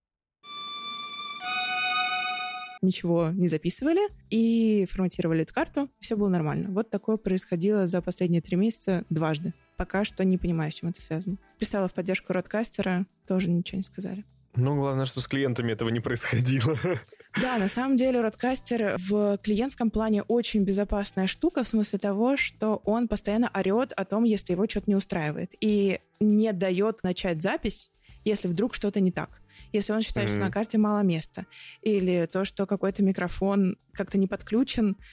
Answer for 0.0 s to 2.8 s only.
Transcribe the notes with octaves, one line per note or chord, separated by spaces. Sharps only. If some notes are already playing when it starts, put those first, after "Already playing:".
D6
F#5 D#6